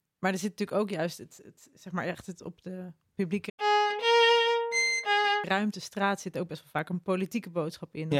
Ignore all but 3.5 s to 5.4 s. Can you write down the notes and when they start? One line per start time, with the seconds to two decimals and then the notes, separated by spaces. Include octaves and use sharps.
3.61 G#4
4.01 A#4
4.73 C7
5.06 G#4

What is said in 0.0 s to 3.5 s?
maar er zit natuurlijk ook juist het, het zeg maar echt het op de publieke